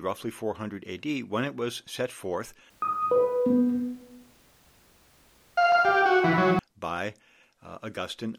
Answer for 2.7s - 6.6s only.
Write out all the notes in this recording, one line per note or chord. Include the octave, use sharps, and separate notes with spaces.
D#6
B4
B3
F5
F5
G4
F#4
E3
F#3